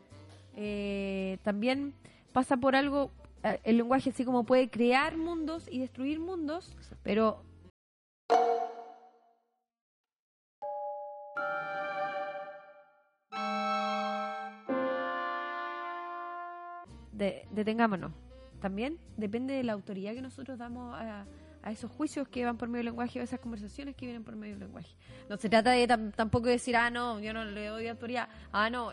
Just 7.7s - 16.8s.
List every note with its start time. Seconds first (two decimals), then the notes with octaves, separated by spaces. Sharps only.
8.30 A#3 F5 F#5
10.62 D5 G#5
11.37 D5 G5 G#5 E6 F6
13.33 G#3 A4 G5 C#6 E6
14.69 C4 D4 F4